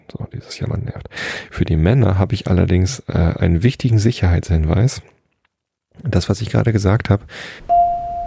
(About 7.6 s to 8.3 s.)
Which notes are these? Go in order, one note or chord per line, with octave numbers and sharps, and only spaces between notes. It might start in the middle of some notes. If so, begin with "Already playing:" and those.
F5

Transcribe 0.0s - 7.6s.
So, dieses Jammern nervt. Für die Männer habe ich allerdings äh, einen wichtigen Sicherheitshinweis. Das, was ich gerade gesagt habe,